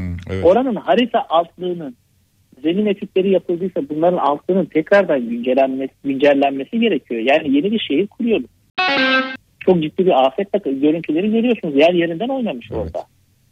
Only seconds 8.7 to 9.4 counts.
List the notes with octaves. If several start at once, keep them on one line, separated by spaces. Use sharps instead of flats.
F#4
C#4
C4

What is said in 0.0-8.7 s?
Hmm, evet. Oranın harita altlığının zemin etütleri yapıldıysa bunların altlığının tekrardan güncellenmesi, güncellenmesi gerekiyor. Yani yeni bir şehir kuruyoruz.